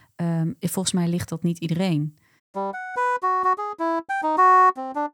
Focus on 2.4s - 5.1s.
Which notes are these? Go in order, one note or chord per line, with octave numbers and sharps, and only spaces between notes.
G3
F#5
B4
F#4
F#4
G#4
E4
G5
D#4
F#4
C4
D4